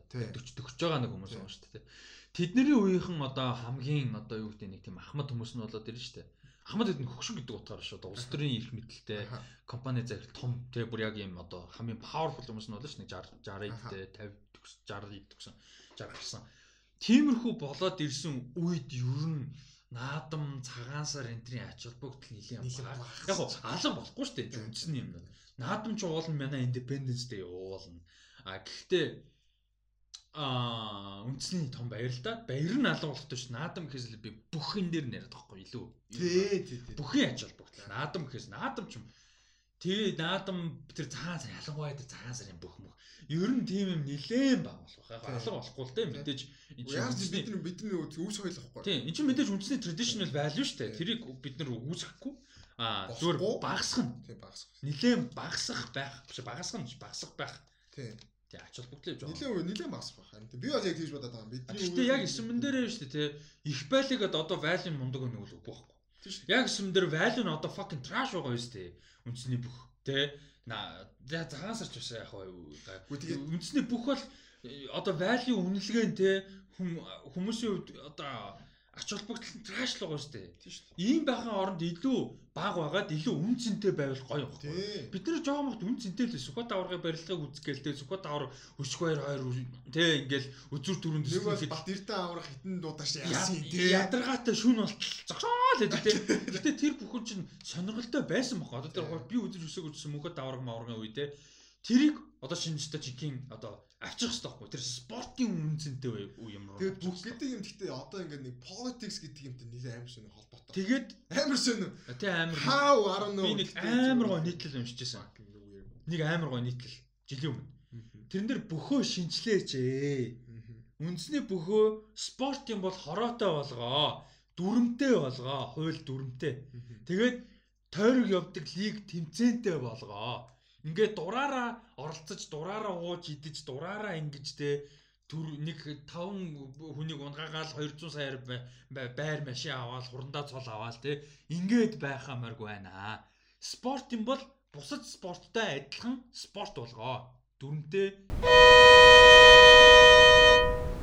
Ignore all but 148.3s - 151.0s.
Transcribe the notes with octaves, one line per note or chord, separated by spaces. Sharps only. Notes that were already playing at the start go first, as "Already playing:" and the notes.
B4 D#5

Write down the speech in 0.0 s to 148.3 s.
40 төгсөж байгаа нэг хүмүүс байгаа штэ. Тэдний үеийнхэн одоо хамгийн одоо юу гэдэг нэг тийм ахмад хүмүүс нь болоод ирнэ штэ. Ахмад гэдэг нь хөгшин гэдэг утгаар шүү. Одоо улс төрийн эрх мэдэлтэй компани захирал том тэр бүр яг юм одоо хамгийн powerful хүмүүс нь болно ш. Нэг 60 60-д 50 60-д төгсөн 60 гарсан. Тиймэрхүү болоод ирсэн үед ер нь наадам цагаансаар энтрийн ач холбогдол нэлээд баг. Яг гоо алан болохгүй шүү дээ үндсэн юм. Наадам ч уулна манай independence day уулна. А гэхдээ а үндэсний том баяр л да. Баяр нь алан болохтой ш. Наадам гэхээс би бүхэн дээр нэрэд байхгүй илүү. Тий, тий, тий. Бүхэн ач холбогдол. Наадам гэхээс наадам ч юм Тэгээ наадам тэр цагаан сар ялангуяа тэр цагаан сарын бүх мөх. Ер нь тийм юм нилээн баг болох. Яг алга болохгүй л дээ мэдээж энэ чинь яаж бид нар бидний өвс хойлохгүй. Тийм энэ чинь мэдээж үндэсний traditional value шүү дээ. Тэрийг бид нар үүсгэхгүй. Аа зүгээр багасгах нь. Тийм багасгах. Нилээн багасгах байх. Биш багасгах нь багасгах байх. Тийм. Тэг ач холбогдлоо жоо. Нилээн нилээн багасгах байх. Би бол яг тэгж бодоод байгаа юм. Бидний Гэхдээ яг эсэмэн дээрээ шүү дээ. Их байлыгад одоо value мундаг нэг үл үгүй байхгүй. Яг юм дээр value нь одоо fucking trash байгаа юм шүү дээ. Үндэсний бүх тий. На цагаан сарч бас яг үндэсний бүх бол э, одоо value үнэлгээ нь тий хүмүүсийн хувьд одоо ач холбогдол нь дээ. Тийм шүү. Ийм байхын оронд илүү баг байгаад илүү үн цэнтэй байвал гоё байхгүй. Бид нар жоохон мохт үн цэнтэй л Сүхбат аваргын барилгыг үзгээл тэ Сүхбат авар баяр хоёр тэ ингээл үзүр төрөнд нэг бол бат эртэн аврах хитэн дуудааш яасан тий. Ядаргаатай шүүн болтол зогсоол гэдэг тий. Гэтэ тэр бүхэн чинь сонирхолтой байсан бохоо. Одоо тэр би үзэж өсөг үзсэн мөнхөд аварга маваргын үе тэ Тэрийг одоо шинжтэй жинхэнэ одоо авчих хэрэгтэй байхгүй тэр спортын үнцэнтэй юм руу. Тэгээд бүх гэдэг юм гэхдээ одоо ингээд нэг politics гэдэг юмтай нэлээд амар шөнө холбоотой. Тэгээд амар шөнө. Тэ амар. How don't know. Би нэг амар гоо нийтлэл уншижсэн. Нэг амар гоо нийтлэл жилийн өмнө. Тэрэн дээр бөхөө шинчлээч ээ. Үндэсний бөхөө спорт юм бол хороотой болгоо. Дүрмтэй болгоо. Хууль дүрмтэй. Тэгээд тойрог явдаг лиг тэмцээнтэй болгоо Ингээд дураараа оролцож, дураараа ууж идэж, дураараа ингэж те түр нэг 5 хүнийг унгаагаал 200 саяар байр машин аваад хурандаа цол аваад те ингээд байхамааргүй байна. Спорт юм бол бусад спорттой адилхан спорт болгоо. Дүрмтэй,